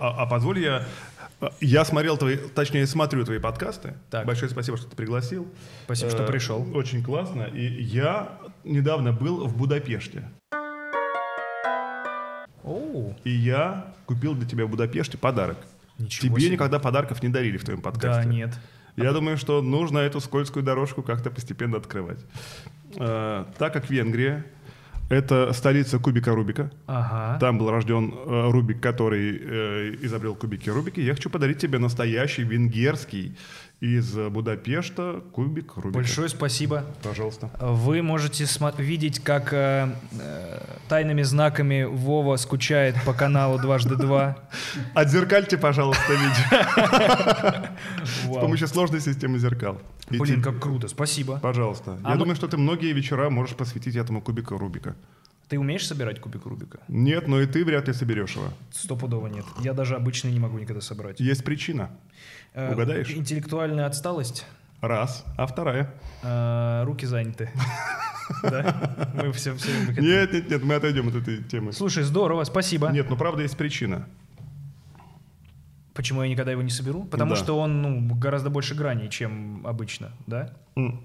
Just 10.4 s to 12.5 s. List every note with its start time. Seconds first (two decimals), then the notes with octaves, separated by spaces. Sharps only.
10.52 D4
10.93 A#4 C#5
11.14 F5
11.37 D#5
11.64 B3 E5 G5
12.05 D5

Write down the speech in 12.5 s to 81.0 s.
Оу, И я купил для тебя в Будапеште подарок. Ничего Тебе себе. никогда подарков не дарили в твоем да, подкасте. нет. Я думаю, что нужно эту скользкую дорожку как-то постепенно открывать. Э, так как Венгрия— это столица кубика Рубика, Ага. там был рожден э, Рубик, который э, изобрел кубики Рубики, я хочу подарить тебе настоящий венгерский из Будапешта кубик Рубика. Большое спасибо. Пожалуйста. Вы можете видеть, как э, э, тайными знаками Вова скучает по каналу дважды два. Отзеркальте, пожалуйста, видео с помощью сложной системы зеркал. Блин, как круто, спасибо. Пожалуйста. А Я ну- думаю, что ты многие вечера можешь посвятить этому кубику Рубика. Ты умеешь собирать кубик Рубика? Нет, но и ты вряд ли соберешь его. Стопудово нет. Я даже обычный не могу никогда собрать. Есть причина. Э, Угадаешь? Интеллектуальная отсталость. Раз. А вторая? э, руки заняты. Да? Мы все, все Нет, нет, нет, мы отойдем от этой темы. Слушай, здорово, спасибо. Нет, ну правда есть причина. Почему я никогда его не соберу? Потому что он ну, гораздо больше граней, чем обычно, да?